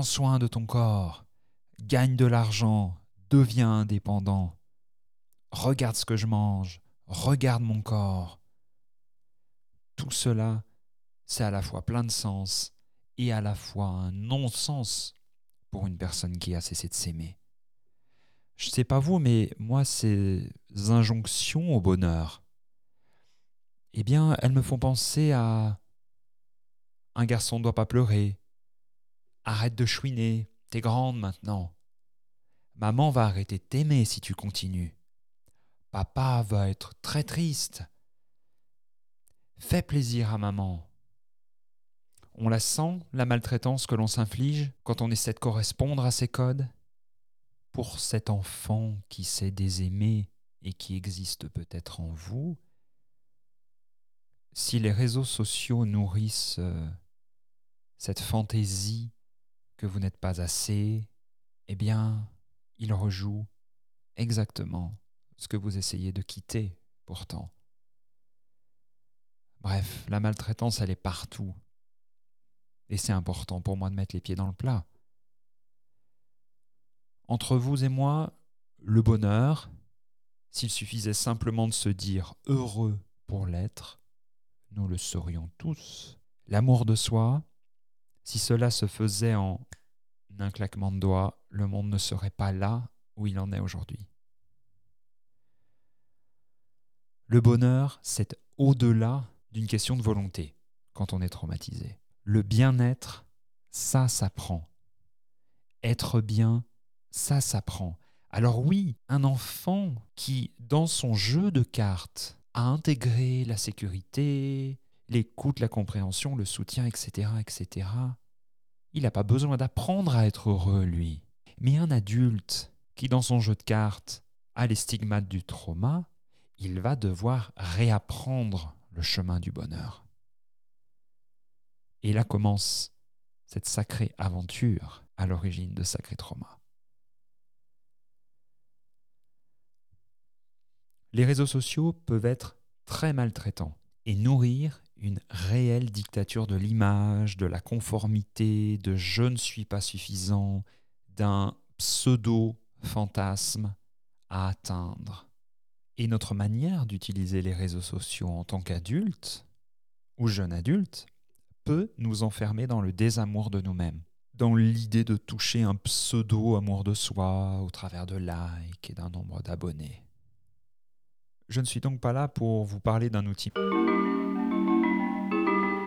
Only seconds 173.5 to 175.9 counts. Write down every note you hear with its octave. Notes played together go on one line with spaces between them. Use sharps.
G3 G4 A#4
A#3 C#4 E4
G3 D#4 G4
A#3 C#4
G3
A#3 C#4
G3 E4
A#3 C#4 E4
G3 D#4
B3
G3
B3 E4 G#4
G3 D#4 G4
B3 D#4